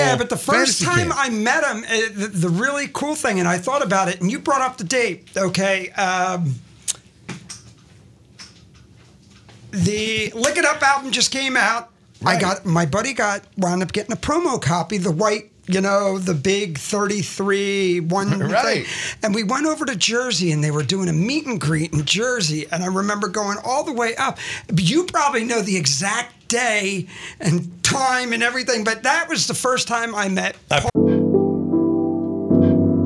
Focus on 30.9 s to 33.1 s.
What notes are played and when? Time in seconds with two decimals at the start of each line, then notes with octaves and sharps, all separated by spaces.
30.95 G1 G2 E3 A4
31.34 G4
31.72 E4
32.50 G1 F#2 E3